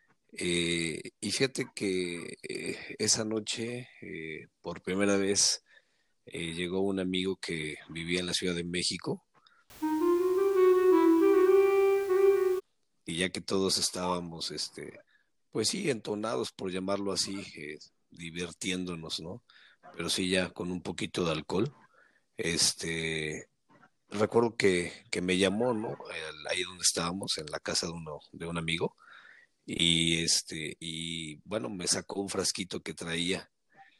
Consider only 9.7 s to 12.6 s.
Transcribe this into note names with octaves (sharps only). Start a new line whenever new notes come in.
D#4
F4
F#4
G4
F#4
F#4
E4
G4
F#4
G4
F#4
G4
F#4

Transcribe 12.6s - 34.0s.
y ya que todos estábamos, este, pues sí, entonados, por llamarlo así, divirtiéndonos, ¿no? Pero sí ya con un poquito de alcohol, este, recuerdo que, que me llamó, ¿no? Ahí donde estábamos, en la casa de, uno, de un amigo, y este, y bueno, me sacó un frasquito que traía.